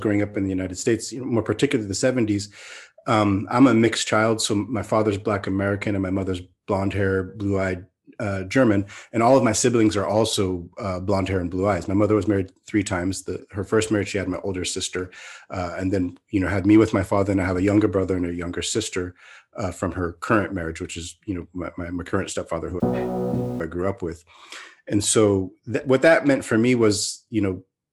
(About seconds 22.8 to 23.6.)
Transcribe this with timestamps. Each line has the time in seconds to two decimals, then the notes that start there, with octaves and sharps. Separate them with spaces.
22.82 B1 B2 B3
23.33 B1 B2 B3